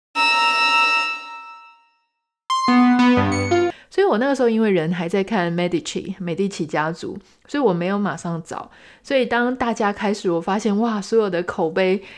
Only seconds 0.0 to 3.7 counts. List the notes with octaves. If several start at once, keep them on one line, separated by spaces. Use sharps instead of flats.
A#5 E6
C6
B3
B3
G2
C#7
F4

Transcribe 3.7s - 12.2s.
所以我那个时候因为人还在看 Medici 美第奇家族，所以我没有马上找。所以当大家开始我发现哇，所有的口碑